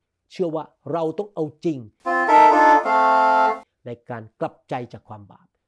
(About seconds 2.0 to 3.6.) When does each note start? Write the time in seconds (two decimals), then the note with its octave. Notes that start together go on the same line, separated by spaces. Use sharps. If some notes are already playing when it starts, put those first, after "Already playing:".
2.06 C4 F4
2.28 D#4 A4 A#4 E5
2.51 D4 D#4 F4 A4
2.85 A3 C4 F5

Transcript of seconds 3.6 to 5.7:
ในการกลับใจจากความบาป